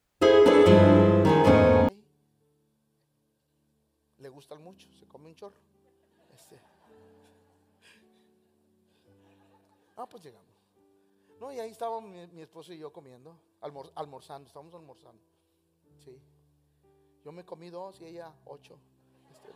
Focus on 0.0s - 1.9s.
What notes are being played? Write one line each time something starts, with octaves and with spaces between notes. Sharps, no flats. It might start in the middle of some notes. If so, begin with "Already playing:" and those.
E4 G#4 A4 C5
D4 G#4 A4 B4 C#5 D5
G2 F3 G#3 E4
D#3 C#4 G#4
E2 G#2 A3 B3 C#4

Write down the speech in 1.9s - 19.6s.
ahí. Le gustan mucho, se come un chorro. Este. Ah, pues llegamos. No, y ahí estábamos mi, esposo y yo comiendo, almorzando, estábamos almorzando. Sí. Yo me comí dos y ella ocho. Este,